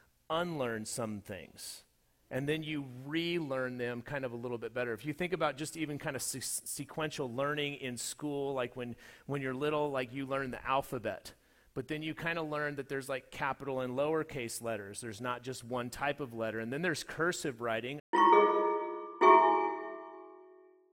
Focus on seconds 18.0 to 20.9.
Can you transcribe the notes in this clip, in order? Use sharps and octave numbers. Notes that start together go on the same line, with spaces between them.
E4 F4 A#5 C#6
G#4 D#5
E4 F#4 G#4 E5 G#5 C#6